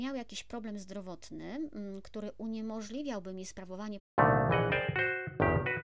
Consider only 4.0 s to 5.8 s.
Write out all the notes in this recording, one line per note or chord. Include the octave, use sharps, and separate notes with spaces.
C2 A#2 D3 D#3 A3
A#1 E3 D#5 F#5
G#4 A#4 C5 D5 G5 G#5
F#4 C5
G1 E2 D#3 G4
F#4 B4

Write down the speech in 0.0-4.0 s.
miał jakiś problem zdrowotny, mm, który uniemożliwiałby mi sprawowanie